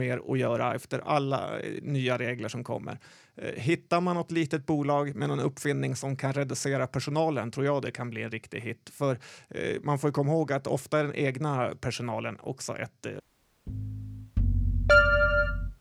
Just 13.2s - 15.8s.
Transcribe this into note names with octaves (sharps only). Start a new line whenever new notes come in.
G#1
F#1 E2
D5 F6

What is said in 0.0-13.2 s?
mer att göra efter alla eh, nya regler som kommer. Eh, hittar man något litet bolag med någon uppfinning som kan reducera personalen tror jag det kan bli en riktig hit. För eh, man får komma ihåg att ofta är den egna personalen också ett eh,